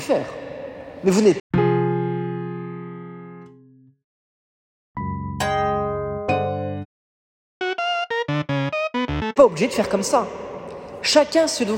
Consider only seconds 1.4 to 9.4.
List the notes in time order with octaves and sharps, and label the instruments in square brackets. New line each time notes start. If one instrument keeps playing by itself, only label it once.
[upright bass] C3 [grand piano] F3 G#4
[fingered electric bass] C#2 [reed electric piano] F#2 B5
[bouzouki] G#3 G5
[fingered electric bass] G2 D4 [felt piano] D3 F#5 D#7 [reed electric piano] C5
[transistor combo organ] F#4
F5
A#4
D3
C#3
D#5
B3
D2
A3